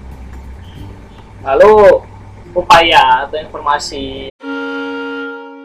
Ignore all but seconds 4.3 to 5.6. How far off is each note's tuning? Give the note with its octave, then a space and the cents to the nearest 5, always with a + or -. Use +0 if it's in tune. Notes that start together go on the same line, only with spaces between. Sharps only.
C#4 +0 A#4 +0